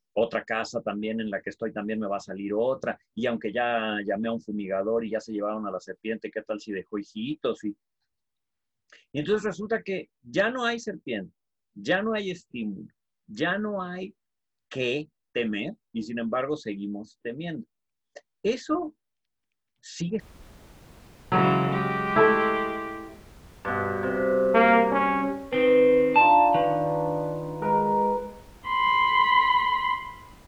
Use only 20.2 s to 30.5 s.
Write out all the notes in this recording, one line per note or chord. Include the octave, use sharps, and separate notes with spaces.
C#3 E3 F#3 G#3
G#3 G4
A3 E4
G2 B2
C3
A#3
C#4
D#3 C4 B4
D4 D#4 F4 A5
D#3 B4
G#3 A#4 B4 A#5
B5 C6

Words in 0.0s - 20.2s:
otra casa también en la que estoy también me va a salir otra, y aunque ya llamé a un fumigador y ya se llevaron a la serpiente, ¿qué tal si dejó hijitos? Y, y entonces resulta que ya no hay serpiente, ya no hay estímulo, ya no hay que temer y sin embargo seguimos temiendo. ¿Eso sigue